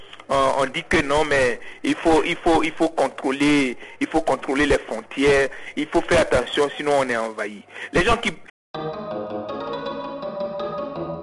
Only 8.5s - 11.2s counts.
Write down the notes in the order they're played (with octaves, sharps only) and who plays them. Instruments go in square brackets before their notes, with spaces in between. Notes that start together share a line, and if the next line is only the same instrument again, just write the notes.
[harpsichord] D#3 G4
G#3
G#2
G#2
C#4 G#4
A#4
C#4
B4
C#4 B4
C#4
G3
G3
G3 G#4
C#4
E2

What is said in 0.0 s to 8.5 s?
on, dit que non, mais il faut, il faut, il faut contrôler, il faut contrôler les frontières, il faut faire attention, sinon on est envahi. Les gens qui,